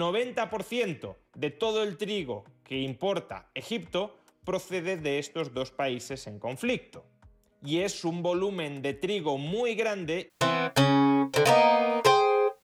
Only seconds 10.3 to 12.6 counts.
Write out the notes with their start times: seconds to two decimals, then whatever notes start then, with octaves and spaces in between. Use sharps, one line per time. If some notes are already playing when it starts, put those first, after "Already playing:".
10.41 E3 B3 C4
10.76 C#3 C#4
11.34 D3 C4
11.45 A#3 B3 D#4
12.05 G#4 C5 G5